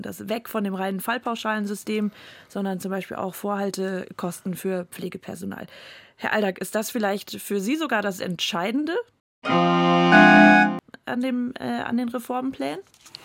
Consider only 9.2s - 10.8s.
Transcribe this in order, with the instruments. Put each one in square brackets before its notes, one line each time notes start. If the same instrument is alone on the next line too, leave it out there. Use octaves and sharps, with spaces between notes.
[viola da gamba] F3 C4 [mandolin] D#5 F5
[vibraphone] G#3 D4 E5 [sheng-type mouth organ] F#5 G#5 [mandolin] F#6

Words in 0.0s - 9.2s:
Das weg von dem reinen Fallpauschalensystem, sondern zum Beispiel auch Vorhaltekosten für Pflegepersonal. Herr Aldag, ist das vielleicht für Sie sogar das Entscheidende